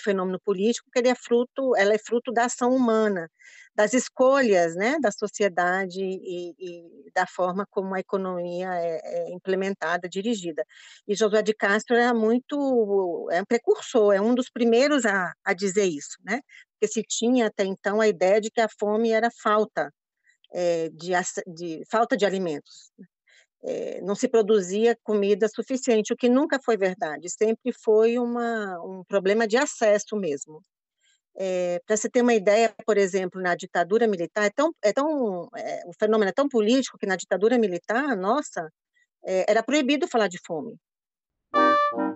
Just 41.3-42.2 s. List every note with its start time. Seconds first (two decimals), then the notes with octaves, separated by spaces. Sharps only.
41.54 A#2 G3 C4 D#4 D5
41.93 A#2 G3 C4 D#4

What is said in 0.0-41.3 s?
fenômeno político, que é fruto, ela é fruto da ação humana, das escolhas né, da sociedade e, e da forma como a economia é, é, implementada, dirigida. E José de Castro era muito, é um precursor, é um dos primeiros a, a dizer isso, né? Porque se tinha até então a ideia de que a fome era falta é, de, de, falta de alimentos é, não se produzia comida suficiente, o que nunca foi verdade, sempre foi uma, um problema de acesso mesmo. É, Para você ter uma ideia, por exemplo, na ditadura militar, é tão, é tão, é, o fenômeno é tão político que na ditadura militar, nossa, é, era proibido falar de fome.